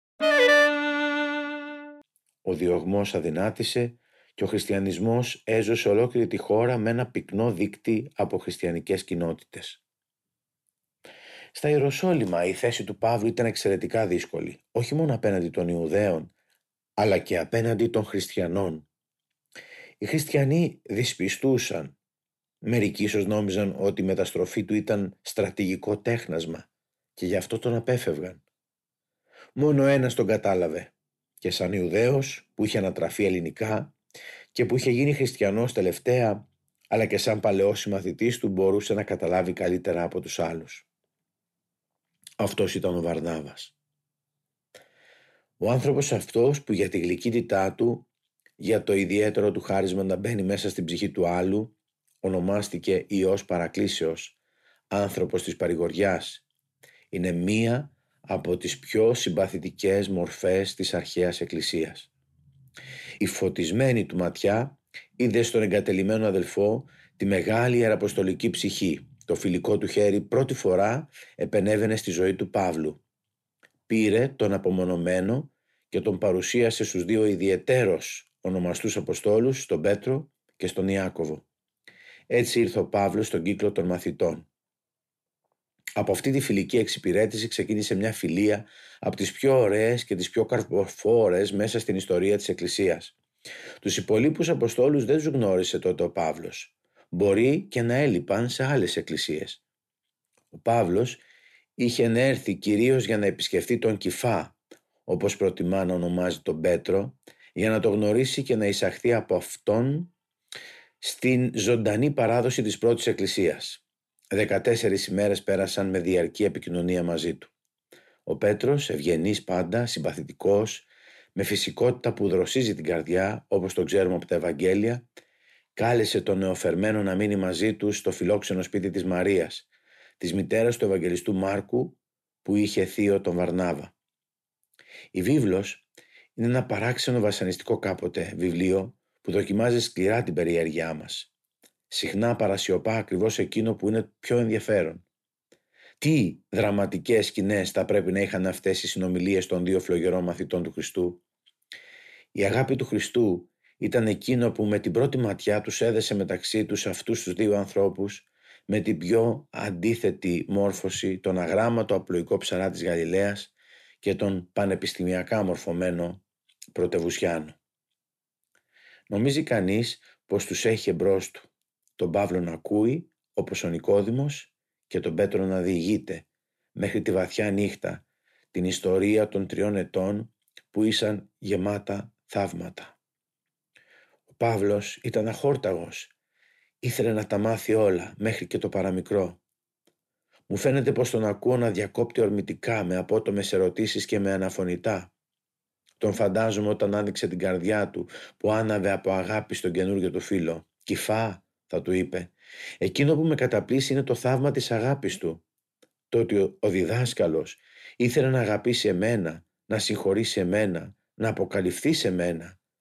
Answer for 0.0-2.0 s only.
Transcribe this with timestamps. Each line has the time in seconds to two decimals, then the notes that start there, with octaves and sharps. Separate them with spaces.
0.22 D4 D#5
0.31 D5
0.39 B4
0.48 D5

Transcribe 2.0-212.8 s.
Ο διωγμός αδυνάτησε και ο χριστιανισμός έζωσε ολόκληρη τη χώρα με ένα πυκνό δίκτυ από χριστιανικές κοινότητες. Στα Ιεροσόλυμα η θέση του Παύλου ήταν εξαιρετικά δύσκολη, όχι μόνο απέναντι των Ιουδαίων, αλλά και απέναντι των χριστιανών. Οι χριστιανοί δυσπιστούσαν Μερικοί ίσως νόμιζαν ότι η μεταστροφή του ήταν στρατηγικό τέχνασμα και γι' αυτό τον απέφευγαν. Μόνο ένας τον κατάλαβε και σαν Ιουδαίος που είχε ανατραφεί ελληνικά και που είχε γίνει χριστιανός τελευταία αλλά και σαν παλαιός συμμαθητής του μπορούσε να καταλάβει καλύτερα από τους άλλους. Αυτός ήταν ο Βαρνάβας. Ο άνθρωπος αυτός που για τη γλυκύτητά του, για το ιδιαίτερο του χάρισμα να μπαίνει μέσα στην ψυχή του άλλου, ονομάστηκε Υιός Παρακλήσεως, άνθρωπος της παρηγοριάς. Είναι μία από τις πιο συμπαθητικές μορφές της αρχαίας εκκλησίας. Η φωτισμένη του ματιά είδε στον εγκατελειμμένο αδελφό τη μεγάλη ιεραποστολική ψυχή. Το φιλικό του χέρι πρώτη φορά επενέβαινε στη ζωή του Παύλου. Πήρε τον απομονωμένο και τον παρουσίασε στους δύο ιδιαιτέρως ονομαστούς Αποστόλους, στον Πέτρο και στον Ιάκωβο. Έτσι ήρθε ο Παύλος στον κύκλο των μαθητών. Από αυτή τη φιλική εξυπηρέτηση ξεκίνησε μια φιλία από τις πιο ωραίες και τις πιο καρποφόρες μέσα στην ιστορία της Εκκλησίας. Τους υπολείπους Αποστόλους δεν τους γνώρισε τότε ο Παύλος. Μπορεί και να έλειπαν σε άλλες εκκλησίες. Ο Παύλος είχε έρθει κυρίως για να επισκεφτεί τον Κυφά, όπως προτιμά να ονομάζει τον Πέτρο, για να το γνωρίσει και να εισαχθεί από αυτόν στην ζωντανή παράδοση της πρώτης εκκλησίας. Δεκατέσσερις ημέρες πέρασαν με διαρκή επικοινωνία μαζί του. Ο Πέτρος, ευγενής πάντα, συμπαθητικός, με φυσικότητα που δροσίζει την καρδιά, όπως το ξέρουμε από τα Ευαγγέλια, κάλεσε τον νεοφερμένο να μείνει μαζί του στο φιλόξενο σπίτι της Μαρίας, της μητέρας του Ευαγγελιστού Μάρκου, που είχε θείο τον Βαρνάβα. Η βίβλος είναι ένα παράξενο βασανιστικό κάποτε βιβλίο που δοκιμάζει σκληρά την περιέργειά μας. Συχνά παρασιωπά ακριβώς εκείνο που είναι πιο ενδιαφέρον. Τι δραματικές σκηνές θα πρέπει να είχαν αυτές οι συνομιλίες των δύο φλογερών μαθητών του Χριστού; Η αγάπη του Χριστού ήταν εκείνο που με την πρώτη ματιά τους έδεσε μεταξύ τους αυτούς τους δύο ανθρώπους με την πιο αντίθετη μόρφωση τον αγράμματο απλοϊκό ψαρά της Γαλιλαίας και τον πανεπιστημιακά μορφωμένο πρωτεβουσιάνο. Νομίζει κανείς πως τους έχει εμπρός του τον Παύλο να ακούει όπως ο Νικόδημος και τον Πέτρο να διηγείται μέχρι τη βαθιά νύχτα την ιστορία των τριών ετών που ήσαν γεμάτα θαύματα. Ο Παύλος ήταν αχόρταγος, ήθελε να τα μάθει όλα μέχρι και το παραμικρό. Μου φαίνεται πως τον ακούω να διακόπτει ορμητικά με απότομες ερωτήσεις και με αναφωνητά. Τον φαντάζομαι όταν άνοιξε την καρδιά του που άναβε από αγάπη στον καινούργιο του φίλο. «Κυφά», θα του είπε, «εκείνο που με καταπλήσει είναι το θαύμα της αγάπης του. Το ότι ο διδάσκαλος ήθελε να αγαπήσει εμένα, να συγχωρήσει εμένα, να αποκαλυφθεί σε μένα,